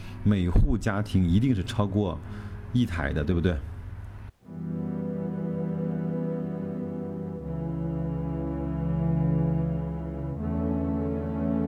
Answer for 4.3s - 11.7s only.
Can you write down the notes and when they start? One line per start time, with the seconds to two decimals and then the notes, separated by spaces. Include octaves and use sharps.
4.45 F#2 E3 G3 B3
7.41 C#2 C#3 E3
10.36 E2 D3 A3 C#4